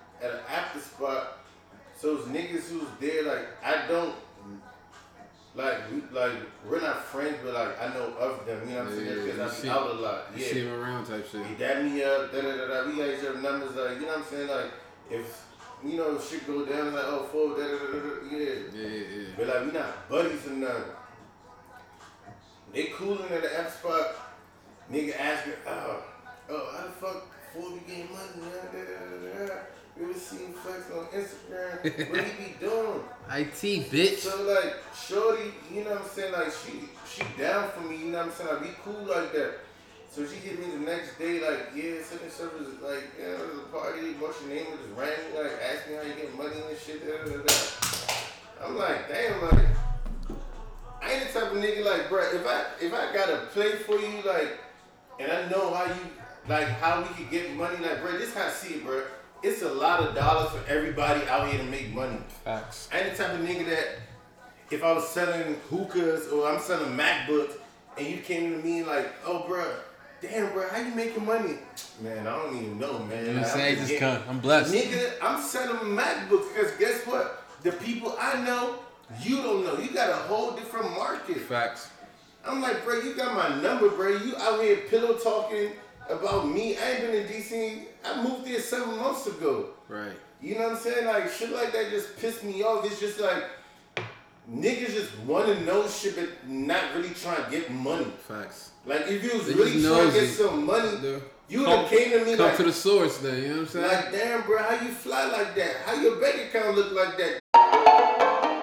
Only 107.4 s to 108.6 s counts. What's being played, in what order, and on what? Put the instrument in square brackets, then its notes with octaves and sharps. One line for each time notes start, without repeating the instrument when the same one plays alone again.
[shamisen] F#3 A#5
D#3 A4 B5
F#5 A5
B3
D3 A3 C5
D#4 G4